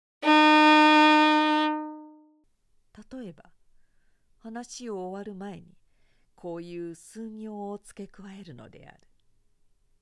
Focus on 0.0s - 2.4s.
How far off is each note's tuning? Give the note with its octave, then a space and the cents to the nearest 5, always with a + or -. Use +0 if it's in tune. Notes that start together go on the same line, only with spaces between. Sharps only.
D#4 -35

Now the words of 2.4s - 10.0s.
例えば話を終わる前にこういう数行を付け加えるのである。